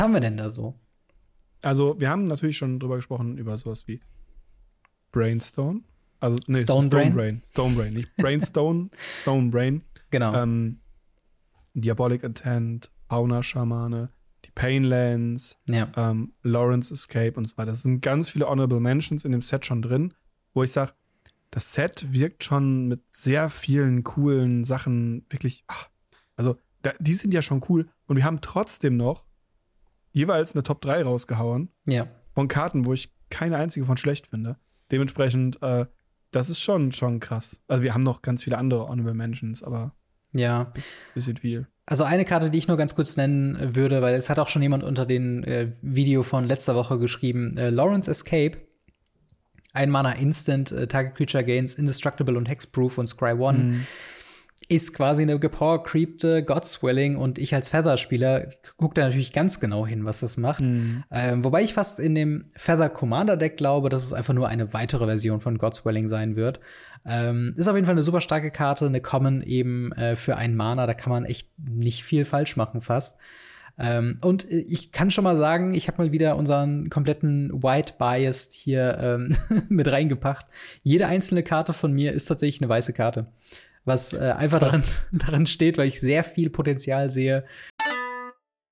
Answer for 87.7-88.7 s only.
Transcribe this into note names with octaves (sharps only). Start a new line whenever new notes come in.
A4
D4
B3